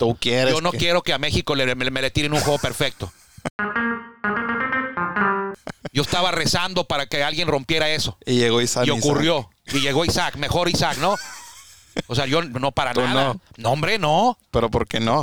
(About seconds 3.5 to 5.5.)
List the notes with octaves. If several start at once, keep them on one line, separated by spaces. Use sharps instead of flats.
G#3
A#3
G#3
A#3
A#3
C4
C4
F3
G#3
G3